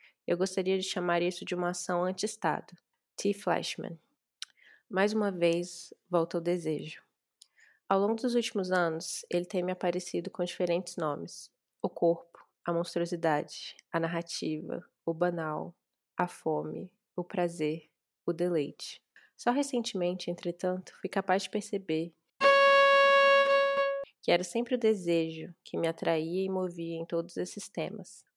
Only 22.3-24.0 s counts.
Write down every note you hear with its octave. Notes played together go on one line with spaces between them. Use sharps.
C#5
C#5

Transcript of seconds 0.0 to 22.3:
eu gostaria de chamar isso de uma ação anti-Estado. T. Flashman. Mais uma vez, volta ao desejo. Ao longo dos últimos anos, ele tem me aparecido com diferentes nomes: o corpo, a monstruosidade, a narrativa, o banal, a fome, o prazer, o deleite. Só recentemente, entretanto, fui capaz de perceber